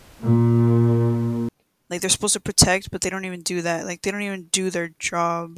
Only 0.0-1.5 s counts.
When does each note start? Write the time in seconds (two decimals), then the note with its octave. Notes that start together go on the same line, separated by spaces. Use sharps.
0.22 A#2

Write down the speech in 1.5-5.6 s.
like they're supposed to protect, but they don't even do that. Like they don't even do their job.